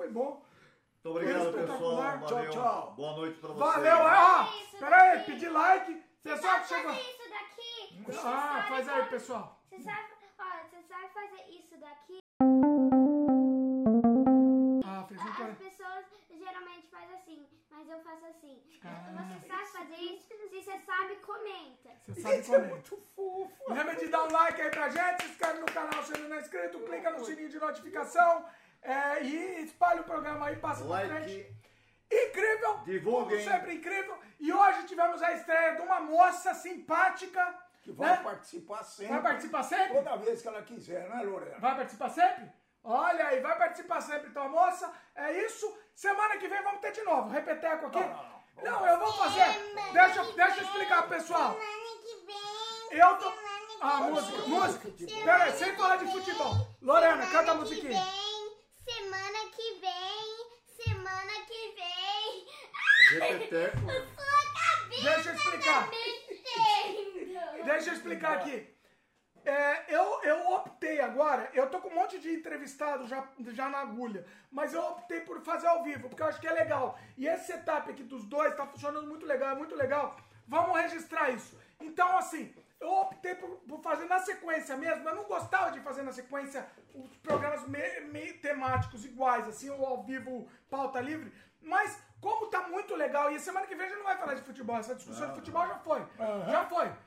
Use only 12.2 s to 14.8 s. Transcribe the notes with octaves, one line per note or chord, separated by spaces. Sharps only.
C4
D4
C4
C4
D4
C4
A3
A#3
A#3
C4
C4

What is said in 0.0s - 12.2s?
Foi bom. Muito obrigado, pessoal. Tchau, Valeu. tchau. Boa noite pra vocês. Valeu. Ó, Isso pera aí. Pedi like. Você sabe que chegou. fazer isso daqui? Ah, faz aí, pessoal. Você sabe, ó, você sabe fazer isso daqui?